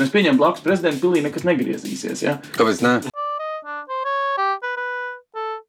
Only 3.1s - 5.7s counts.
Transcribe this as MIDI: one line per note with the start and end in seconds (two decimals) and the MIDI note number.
3.16 3.37 74
3.39 3.58 75
3.65 3.81 62
3.89 4.02 72
4.05 4.37 73
4.38 4.53 67
4.63 4.73 71
4.77 5.15 71
5.35 5.55 69